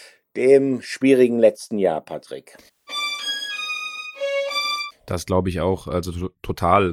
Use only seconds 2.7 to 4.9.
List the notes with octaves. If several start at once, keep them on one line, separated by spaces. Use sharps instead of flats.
D6
G#6
D#6
C#5
D6